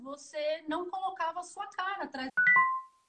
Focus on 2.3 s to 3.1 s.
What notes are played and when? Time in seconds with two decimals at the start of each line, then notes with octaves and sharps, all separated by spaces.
2.37 F#6
2.47 B6
2.56 C6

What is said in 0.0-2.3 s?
você não colocava a sua cara atrás